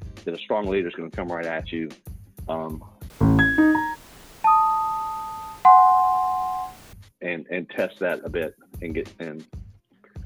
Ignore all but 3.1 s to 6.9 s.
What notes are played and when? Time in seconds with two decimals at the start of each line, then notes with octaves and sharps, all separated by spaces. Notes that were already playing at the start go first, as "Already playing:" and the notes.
3.20 A1
3.39 G#6
3.58 D#4
3.75 A#5
4.44 A5 D#6
5.65 F#5 G#5 C6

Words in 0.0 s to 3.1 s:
that a strong leader is going to come right at you um,